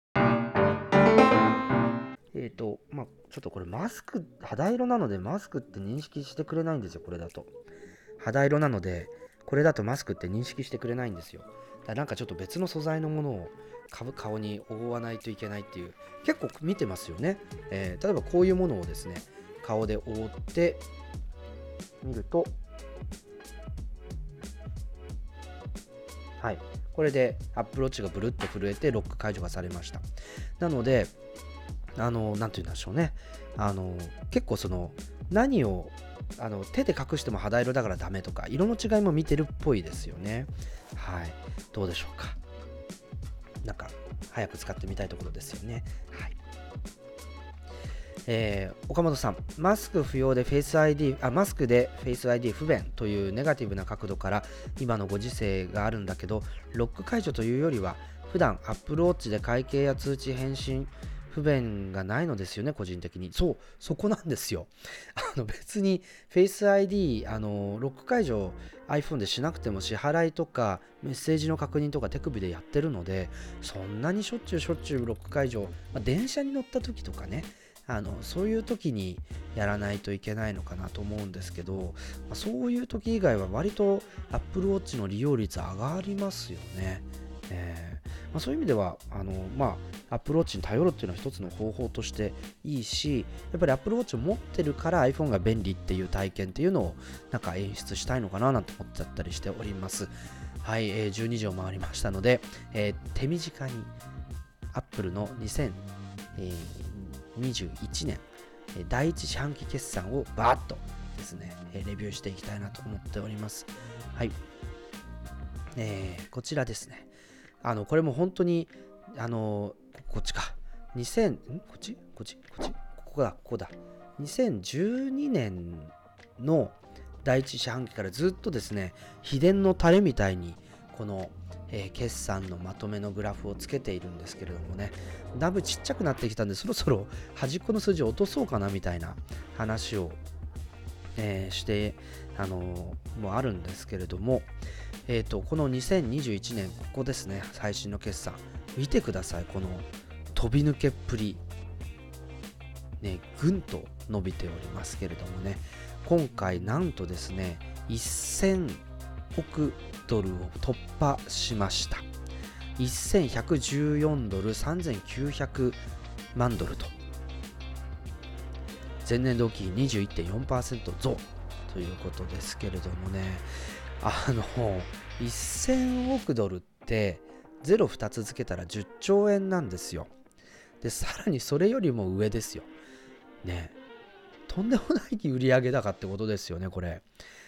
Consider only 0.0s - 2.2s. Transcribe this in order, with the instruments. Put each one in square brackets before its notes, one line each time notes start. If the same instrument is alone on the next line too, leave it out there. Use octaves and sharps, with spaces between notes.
[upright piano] C2 A#2
A1 G2 D3
D2 D3 G3
A3
C4
A#1 A2 C4
C2 A#2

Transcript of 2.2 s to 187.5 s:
えっ、ー、と、まあ、ちょっとこれマスク、肌色なのでマスクって認識してくれないんですよ、これだと。肌色なので、これだとマスクって認識してくれないんですよ。だからなんかちょっと別の素材のものを顔に覆わないといけないっていう、結構見てますよね。えー、例えばこういうものをですね、顔で覆ってみると、はい。これでアップローチがブルッと震えてロック解除がされました。なので、あの、なんて言うんでしょうね。あの、結構その、何をあの手で隠しても肌色だからダメとか色の違いも見てるっぽいですよね。はい。どうでしょうか。なんか早く使ってみたいところですよね。はい。えー、岡本さん、マスク不要でフェイス ID、あ、マスクでフェイス ID 不便というネガティブな角度から 今のご時世があるんだけど、ロック解除というよりは、普段 Apple Watch で会計や通知返信 不便がないのですよね、個人的に。そう、そこなんですよ。あの別に Face ID、あの、ロック解除 iPhone でしなくても支払いとかメッセージの確認とか手首でやってるので、そんなにしょっちゅうしょっちゅうロック解除、まあ、電車に乗った時とかね、あのそういう時にやらないといけないのかなと思うんですけど、まあ、そういう時以外は割と Apple Watch の利用率上がりますよね。えーまあ、そういう意味ではあの、まあ、アプローチに頼るっていうのは一つの方法として いいしやっぱりアプローチを持ってるから iPhone が便利っていう体験っていうのを なんか演出したいのかななんて思っちゃったりしております はい、えー、12時を回りましたので、えー、手短に Apple の2000 2021年 第一四半期決算をバーッとですね、レビューしていきたいなと思っております。はい。えー、こちらですね。あの、これも本当に、あの、こっちか。2000、ん？こっち？こっち？こっち？ここだ、ここだ。2012年 の第一四半期からずっとですね、秘伝のタレみたいに、この、えー、決算のまとめのグラフをつけているんですけれどもね、だいぶちっちゃくなってきたんで、そろそろ端っこの数字を落とそうかなみたいな話を、えー、して、あのー、もあるんですけれども、えっ、と、この2021年、ここですね、最新の決算。見てください、この飛び抜けっぷり。ね、ぐんと伸びておりますけれどもね、今回なんとですね、1000億ドルを突破しました。1114ドル3900 万ドルと。前年同期21.4%増 ということですけれどもね、あの、1000億ドルって 02つ付けたら10兆円なんですよ。で、さらにそれよりも上ですよ。ね。とんでもない売上高ってことですよね、これ。